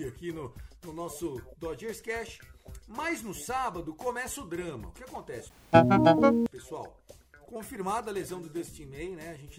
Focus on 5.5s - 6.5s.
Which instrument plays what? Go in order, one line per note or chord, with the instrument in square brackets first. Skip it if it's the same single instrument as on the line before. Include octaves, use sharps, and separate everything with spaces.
[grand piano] B2 [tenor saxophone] E3
[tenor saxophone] G3
[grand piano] D#4
[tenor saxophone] E3
[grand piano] A#3
[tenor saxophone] C#4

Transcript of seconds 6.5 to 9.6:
pessoal? Confirmada a lesão do Dustin May, né? A gente